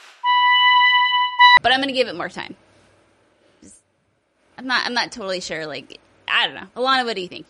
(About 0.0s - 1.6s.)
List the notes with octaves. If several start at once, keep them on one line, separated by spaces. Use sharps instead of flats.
B5
B5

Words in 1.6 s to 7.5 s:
But I'm going to give it more time. I'm not. I'm not totally sure. Like, I don't know. Alanah, what do you think?